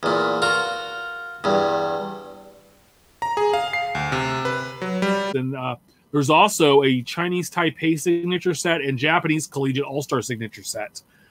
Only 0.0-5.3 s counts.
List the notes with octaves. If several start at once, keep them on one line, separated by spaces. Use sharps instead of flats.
E2 A#2
F4 F#4 A#4
E2 G2
A#5
G#4
F5
C7
D2
C3
B4
F#3
G3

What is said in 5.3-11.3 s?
And uh, there's also a Chinese Taipei signature set and Japanese Collegiate All Star signature set.